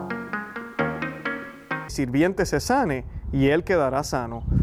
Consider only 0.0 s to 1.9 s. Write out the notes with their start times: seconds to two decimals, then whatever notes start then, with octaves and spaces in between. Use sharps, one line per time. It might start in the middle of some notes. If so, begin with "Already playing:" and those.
Already playing: F#2 C#3 F3
0.10 A#3
0.33 G#3
0.56 A#3
0.79 D#2 D#3 A#3 C#4
1.02 C4 D#4
1.25 A#3 C#4
1.71 D#3 C4 D#4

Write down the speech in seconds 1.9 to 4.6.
sirviente se sane y él quedará sano,